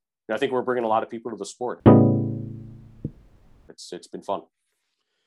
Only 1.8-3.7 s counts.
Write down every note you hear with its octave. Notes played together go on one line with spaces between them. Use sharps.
A2 C#3 G3 B3 D#5